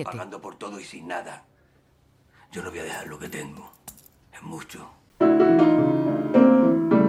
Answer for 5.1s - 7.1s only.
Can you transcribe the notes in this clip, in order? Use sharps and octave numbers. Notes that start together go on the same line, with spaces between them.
D2 E4 F#4
E4 F#4
E3
D#4 F4
C#3
D2
D2 A#3 C4
E3
C#3 G3 A3